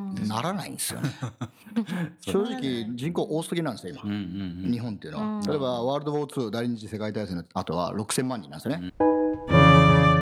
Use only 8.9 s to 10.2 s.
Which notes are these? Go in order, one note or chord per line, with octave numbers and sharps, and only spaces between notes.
D#4 B4 G#5
F2 C#3 E3 C#5 D5